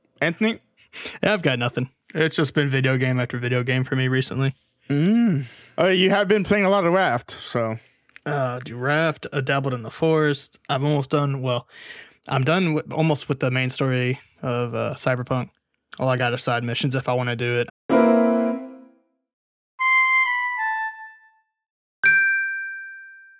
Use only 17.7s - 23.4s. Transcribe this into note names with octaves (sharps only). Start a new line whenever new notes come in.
A#3 C4 E4 A#4 B4
C6
B5
A5
G6 D7